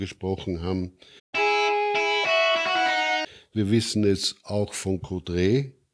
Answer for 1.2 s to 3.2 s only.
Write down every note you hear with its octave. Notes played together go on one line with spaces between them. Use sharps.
E4 G#4
E4
F#4 E5
E4
F#4
F#5
E4
D#4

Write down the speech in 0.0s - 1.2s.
gesprochen haben.